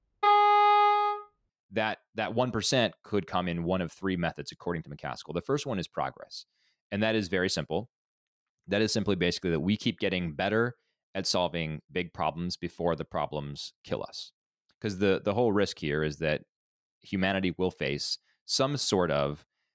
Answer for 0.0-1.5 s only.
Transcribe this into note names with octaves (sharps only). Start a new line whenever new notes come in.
G#4